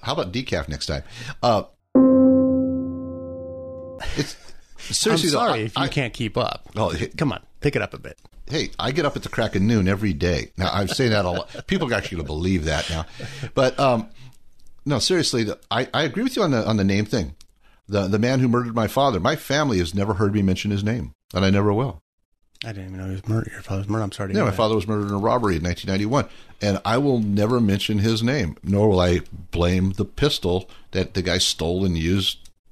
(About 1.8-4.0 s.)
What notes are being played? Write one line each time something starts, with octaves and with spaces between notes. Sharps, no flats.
C4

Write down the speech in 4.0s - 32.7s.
it's seriously. I'm though, sorry I- if you I- can't keep up. Oh, Come on, pick it up a bit. hey, I get up at the crack of noon every day. Now I'm saying that a lot. People are actually going to believe that now, but um, no, seriously, I, I agree with you on the on the name thing. The the man who murdered my father. My family has never heard me mention his name, and I never will. I didn't even know he was murdered. Your father was murdered. I'm sorry to Yeah, my father was murdered in a robbery in 1991, and I will never mention his name, nor will I blame the pistol that the guy stole and used,